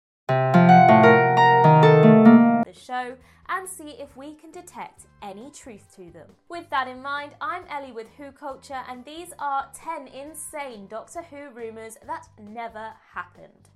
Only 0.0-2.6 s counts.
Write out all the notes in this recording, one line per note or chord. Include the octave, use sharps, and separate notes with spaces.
C3
F3
F#5
A2
A#4
A#5
D#3
A4
A3
A#3